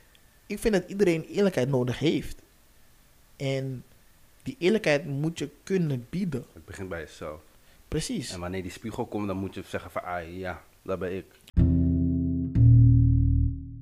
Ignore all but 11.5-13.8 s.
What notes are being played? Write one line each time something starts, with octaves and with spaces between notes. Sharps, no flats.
E2 C3
D#1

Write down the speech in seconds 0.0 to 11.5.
ik vind dat iedereen eerlijkheid nodig heeft. En die eerlijkheid moet je kunnen bieden. Het begint bij jezelf. Precies. En wanneer die spiegel komt, dan moet je zeggen van, ah ja, dat ben ik.